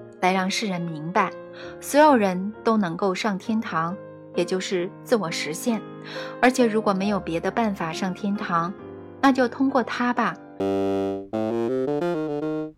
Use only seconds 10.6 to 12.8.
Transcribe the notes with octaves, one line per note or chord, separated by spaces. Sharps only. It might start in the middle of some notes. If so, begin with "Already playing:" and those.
Already playing: G2
A2
A#2
C3
D3
F3
D#3
D3
D#3